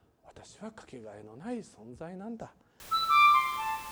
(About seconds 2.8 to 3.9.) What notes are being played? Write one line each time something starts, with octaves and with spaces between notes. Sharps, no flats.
E6
D6
C6
A5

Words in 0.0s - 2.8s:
私はかけがえのない存在なんだ。